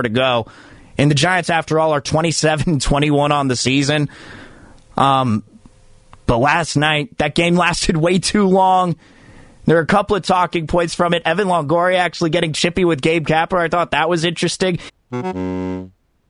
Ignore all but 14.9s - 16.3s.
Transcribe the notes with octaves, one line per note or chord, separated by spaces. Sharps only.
B2
F#3
F#2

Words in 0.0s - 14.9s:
to go. And the Giants, after all, are 27 21 on the season. Um, but last night, that game lasted way too long. There are a couple of talking points from it. Evan Longoria actually getting chippy with Gabe Kapler. I thought that was interesting